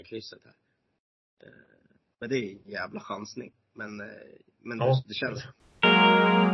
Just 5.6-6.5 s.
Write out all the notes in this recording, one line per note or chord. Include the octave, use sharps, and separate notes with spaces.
F#3 G#3 A#3 A#4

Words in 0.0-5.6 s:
krysset här. Eh, Men det är en jävla chansning. Men, eh, men Ja. det, känns,